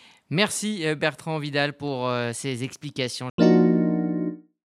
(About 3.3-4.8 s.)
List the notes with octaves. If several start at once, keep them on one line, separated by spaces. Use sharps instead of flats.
F3 A#3 D4 D#4 F#4